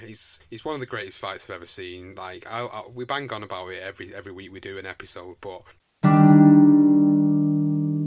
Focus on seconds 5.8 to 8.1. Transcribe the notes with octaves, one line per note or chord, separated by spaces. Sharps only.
D#3 G3 D4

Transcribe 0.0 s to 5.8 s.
He's he's one of the greatest fights I've ever seen. Like I, I, we bang on about it every every week we do an episode, but